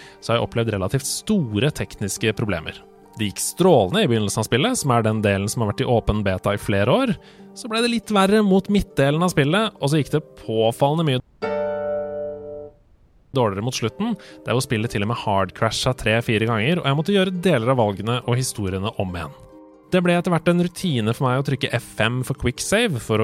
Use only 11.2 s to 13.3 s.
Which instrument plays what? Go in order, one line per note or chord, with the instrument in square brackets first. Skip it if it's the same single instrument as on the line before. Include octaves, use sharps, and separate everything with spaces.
[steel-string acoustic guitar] G2 A4 A#4 D5 F#5